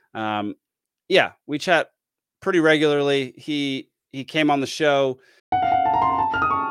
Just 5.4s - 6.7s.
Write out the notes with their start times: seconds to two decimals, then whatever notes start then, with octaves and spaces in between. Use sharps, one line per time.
5.52 F#5
5.62 F5
5.72 F#5
5.85 A5
5.94 A#5
6.02 C6
6.10 A#5
6.18 A5
6.34 F6
6.42 D#6
6.50 C#6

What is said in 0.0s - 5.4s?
Um, yeah, we chat pretty regularly. He he came on the show.